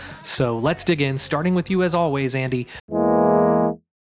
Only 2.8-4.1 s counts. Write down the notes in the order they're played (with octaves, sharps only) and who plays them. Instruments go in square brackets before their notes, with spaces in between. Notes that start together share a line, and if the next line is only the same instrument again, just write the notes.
[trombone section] E2 E3 G#3 A#3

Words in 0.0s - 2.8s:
So let's dig in, starting with you as always, Andy.